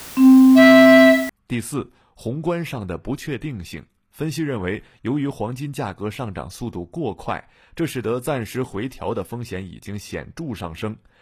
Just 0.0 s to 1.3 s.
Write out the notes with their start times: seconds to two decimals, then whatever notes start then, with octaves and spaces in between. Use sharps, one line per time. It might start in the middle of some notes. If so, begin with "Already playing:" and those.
0.17 C4
0.55 E5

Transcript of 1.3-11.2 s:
第四，宏观上的不确定性。分析认为，由于黄金价格上涨速度过快，这使得暂时回调的风险已经显著上升。